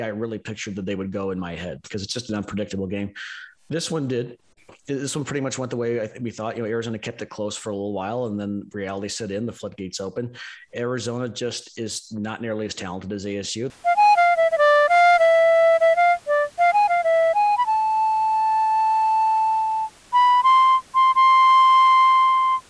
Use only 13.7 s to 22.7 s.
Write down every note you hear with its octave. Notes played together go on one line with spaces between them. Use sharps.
F5
G#5
F5
E5
E5
D5
F5
E5
E5
F5
D5
F5
G#5
F5
E5
G#5
B5
A5
B5
C6
C6
C6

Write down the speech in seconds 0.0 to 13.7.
I really pictured that they would go in my head because it's just an unpredictable game. This one did. This one pretty much went the way we thought. You know, Arizona kept it close for a little while, and then reality set in. The floodgates open. Arizona just is not nearly as talented as ASU.